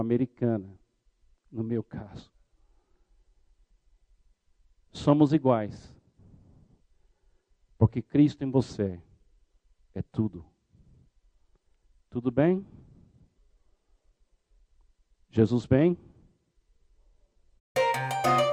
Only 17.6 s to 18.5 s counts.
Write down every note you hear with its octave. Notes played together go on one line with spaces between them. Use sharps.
A#4 C5
C3
G5
C3 B3 F4 D#5
D5